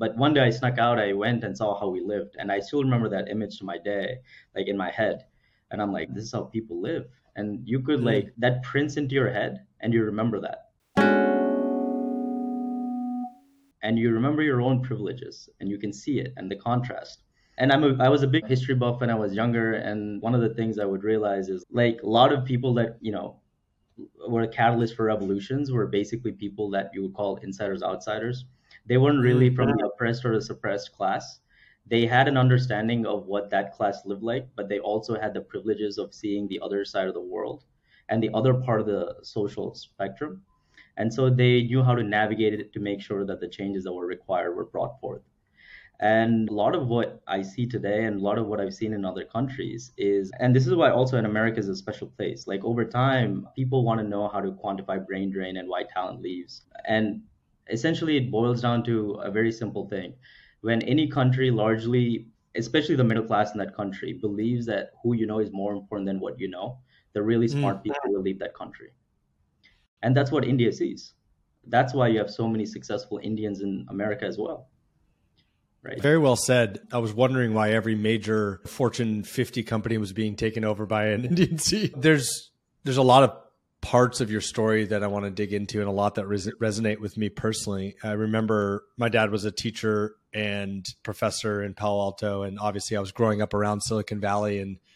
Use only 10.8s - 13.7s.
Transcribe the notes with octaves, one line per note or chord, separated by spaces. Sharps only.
G#3 A3 B3 C#4 D4 F#4